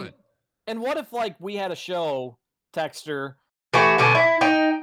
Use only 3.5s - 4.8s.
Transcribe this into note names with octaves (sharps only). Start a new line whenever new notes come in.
E3 A3 F#4 G4
B2 D3 F#3 C#4
E4
D#4 G5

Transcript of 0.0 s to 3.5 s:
And, and what if like we had a show, Texter,